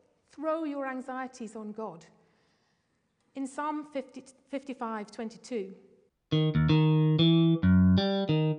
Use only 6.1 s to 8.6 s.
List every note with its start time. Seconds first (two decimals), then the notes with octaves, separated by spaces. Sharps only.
6.32 D#3
6.55 D#2
6.69 D#3
7.19 E3
7.63 F#2
7.98 G3
8.29 D#3